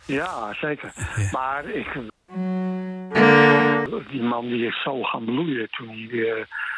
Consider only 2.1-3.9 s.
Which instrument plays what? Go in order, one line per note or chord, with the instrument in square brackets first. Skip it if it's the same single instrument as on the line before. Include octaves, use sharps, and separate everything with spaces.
[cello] F#3
[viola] D3 [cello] A#3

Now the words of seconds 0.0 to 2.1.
Ja, zeker. Maar ik,